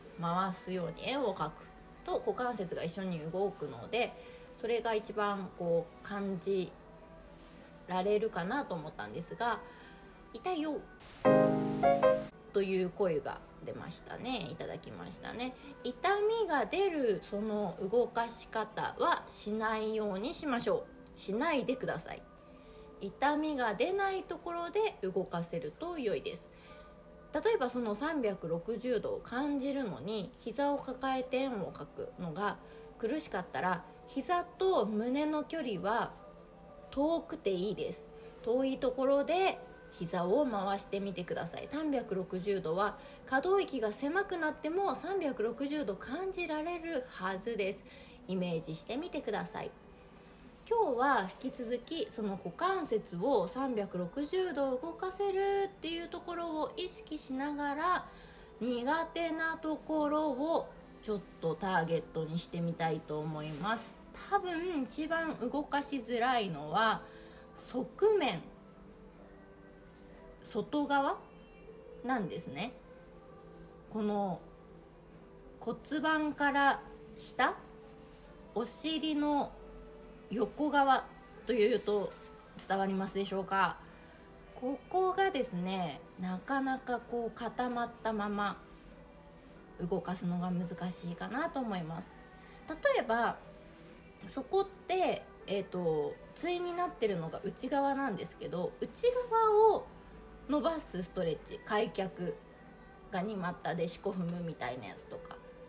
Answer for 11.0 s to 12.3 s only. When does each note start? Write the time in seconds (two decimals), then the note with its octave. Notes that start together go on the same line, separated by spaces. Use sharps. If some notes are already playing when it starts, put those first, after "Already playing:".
11.25 C3 D#3 G#3 C5 D#5
11.83 C#5 F5
12.02 C5 D#5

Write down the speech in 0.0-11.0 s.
回すように円を描くと股関節が一緒に動くのでそれが一番こう感じられるかなと思ったんですが「痛いよ」